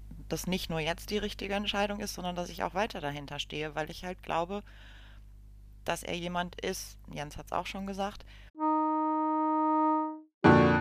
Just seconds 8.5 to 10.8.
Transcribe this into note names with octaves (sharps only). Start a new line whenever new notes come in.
D#4
F2 A#2 D3 F#4